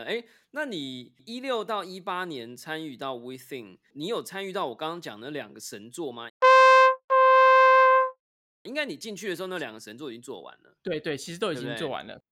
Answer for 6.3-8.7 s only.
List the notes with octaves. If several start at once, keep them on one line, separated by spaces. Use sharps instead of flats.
C5
C5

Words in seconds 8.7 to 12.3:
应该你进去的时候，那两个神作已经做完了。对对，其实都已经做完了。